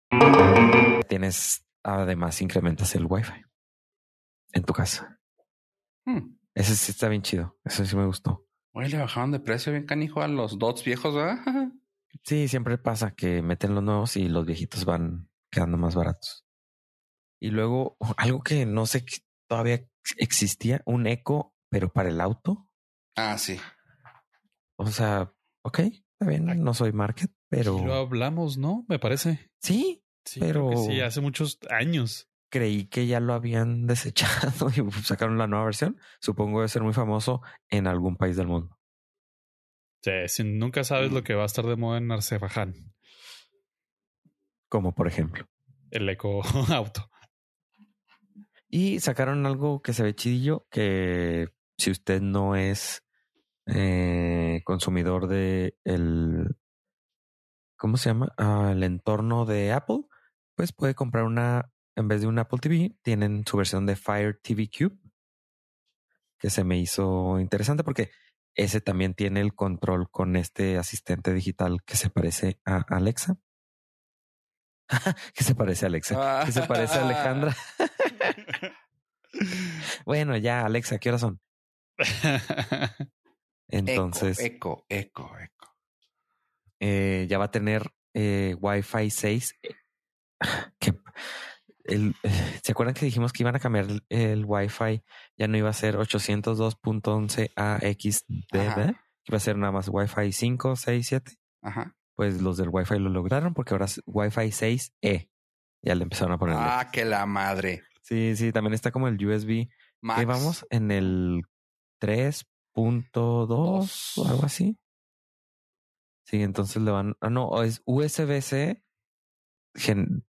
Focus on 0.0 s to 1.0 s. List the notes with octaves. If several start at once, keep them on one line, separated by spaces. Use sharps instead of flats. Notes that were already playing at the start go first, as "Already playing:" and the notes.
B2
C#3 A#3
A#3
G2 G3
A#2 A#3
B2 A#3